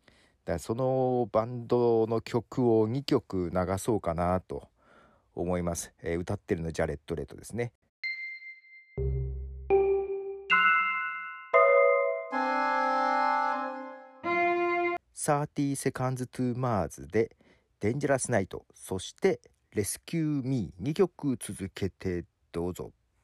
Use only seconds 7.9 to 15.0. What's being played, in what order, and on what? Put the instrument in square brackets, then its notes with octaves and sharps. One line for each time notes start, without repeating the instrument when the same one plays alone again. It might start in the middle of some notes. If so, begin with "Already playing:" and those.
[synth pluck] C7
C2
G4
[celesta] C6 E6 F#6 C7 E7 F7
B4 C#5 E5 C6 D#6 C7
[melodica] C4 D4 G#5 C6
[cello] F4